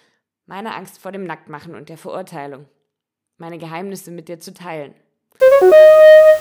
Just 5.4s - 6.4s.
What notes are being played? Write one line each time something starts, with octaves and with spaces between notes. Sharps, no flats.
C5
C#5
F#4
D#5